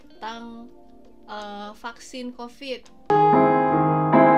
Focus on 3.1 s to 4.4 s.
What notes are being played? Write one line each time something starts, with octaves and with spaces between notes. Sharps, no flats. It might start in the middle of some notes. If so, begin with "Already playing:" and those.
Already playing: D#3 G#4
G#3 C4 E4
D#3
G#3 C4 E4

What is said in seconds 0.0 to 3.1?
tentang eh, vaksin COVID